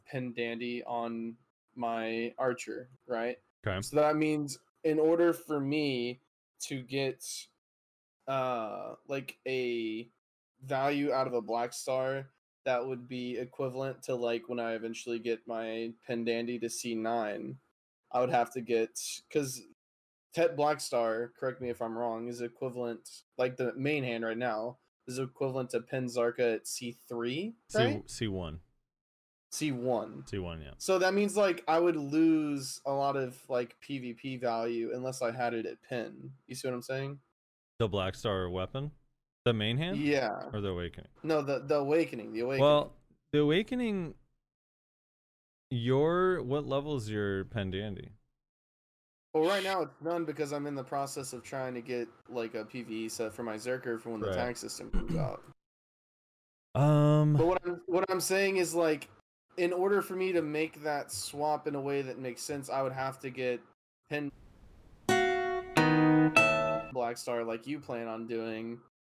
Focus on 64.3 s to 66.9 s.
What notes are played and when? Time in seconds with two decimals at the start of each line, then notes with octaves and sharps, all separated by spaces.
65.09 F#4 F5
65.77 D#3 B3 D#4
66.36 D#2 E5 A5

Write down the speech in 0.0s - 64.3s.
Pendandy on my archer, right? Okay. So that means in order for me to get uh like a value out of a black star that would be equivalent to like when I eventually get my Pendandy to C9, I would have to get cuz Tet Black Star, correct me if I'm wrong, is equivalent like the main hand right now is equivalent to Penzarka at C3, right? C C1. C1. C1, yeah. So that means like I would lose a lot of like PvP value unless I had it at pin. You see what I'm saying? The Black Star weapon? The main hand? Yeah. Or the awakening? No, the the awakening, the awakening. Well, the awakening. Your what level is your Pendandy? well, right now it's none because I'm in the process of trying to get like a PvE set for my Zerker for when the Right. tag system comes out. Um, But what I'm what I'm saying is like, in order for me to make that swap in a way that makes sense, I would have to get pin